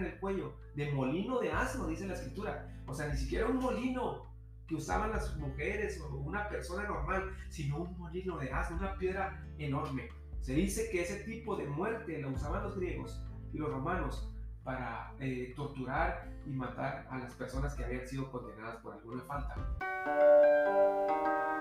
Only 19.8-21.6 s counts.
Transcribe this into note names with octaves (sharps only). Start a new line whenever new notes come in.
F#4
D3
F5
G5
G3
D#3
D#4